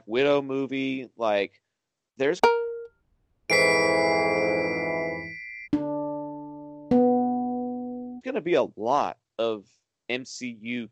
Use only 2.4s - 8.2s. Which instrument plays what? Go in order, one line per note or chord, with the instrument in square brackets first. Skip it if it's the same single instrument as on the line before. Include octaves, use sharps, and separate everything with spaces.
[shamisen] A#4
[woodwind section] F2 G#2 E3 [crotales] B6 C7 D7
[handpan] D4
B3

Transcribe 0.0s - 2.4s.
Widow movie. Like, there's